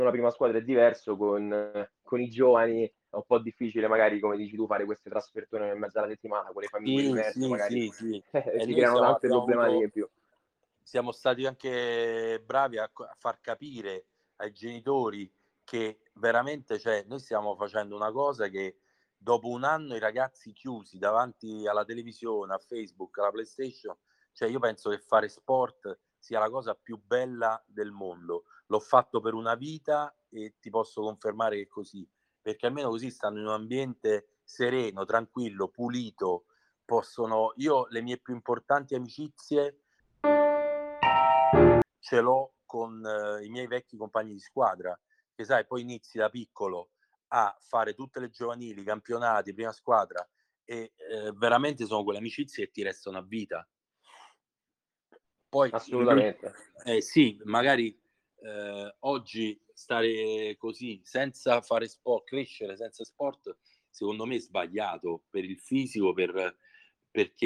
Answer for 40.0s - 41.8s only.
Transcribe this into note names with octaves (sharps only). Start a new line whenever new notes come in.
D4
E5 G5 A#5
A#1 D#2 D4 F4 G#4